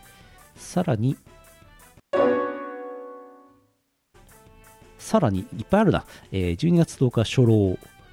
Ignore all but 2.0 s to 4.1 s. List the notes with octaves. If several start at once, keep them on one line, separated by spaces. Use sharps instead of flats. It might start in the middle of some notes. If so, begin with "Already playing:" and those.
B3 C#4 D4 F#4 C#5